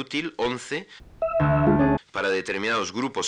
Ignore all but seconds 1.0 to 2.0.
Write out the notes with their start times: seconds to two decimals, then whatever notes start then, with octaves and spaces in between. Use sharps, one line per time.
1.22 E5
1.40 D2
1.67 G#3 A3 F4
1.79 C#4 D4 G#4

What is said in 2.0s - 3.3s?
para determinados grupos